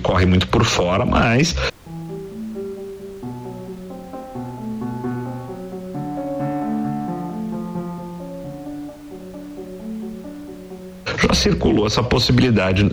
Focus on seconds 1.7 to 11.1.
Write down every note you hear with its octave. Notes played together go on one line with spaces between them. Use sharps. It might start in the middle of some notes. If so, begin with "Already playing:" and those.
E3
G3
A2
G3
G3
G3
B2
F#3
F#3
C4
C4
B2
A3
B2
B2
C4
F#3
F#3
D3
C#4
D3
A3
D3
F3
A3
F3
F3
F3
C#4
D3
D4
D4
F#3
D4
F#3
A3
F#3
D4
F#3
F#3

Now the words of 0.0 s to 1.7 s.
corre muito por fora, mas